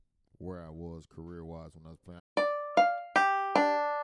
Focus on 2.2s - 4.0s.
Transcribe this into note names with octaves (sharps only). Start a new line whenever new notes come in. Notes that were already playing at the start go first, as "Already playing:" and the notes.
D5
F5
G4
D4